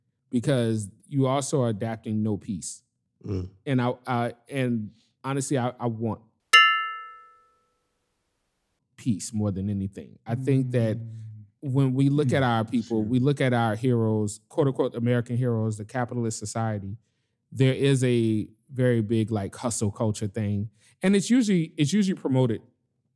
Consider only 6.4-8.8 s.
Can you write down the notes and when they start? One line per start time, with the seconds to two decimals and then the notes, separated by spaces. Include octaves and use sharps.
6.53 E6 A6 C7 F7 F#7